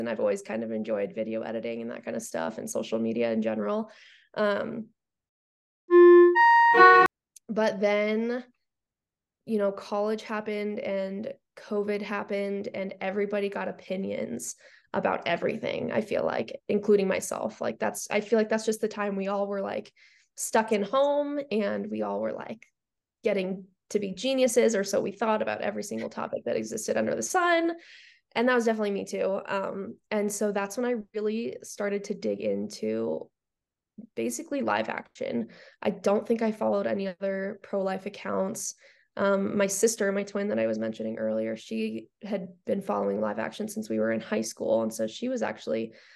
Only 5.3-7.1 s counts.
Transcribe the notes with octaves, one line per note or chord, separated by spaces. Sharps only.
F4
A#5
F#4 A#4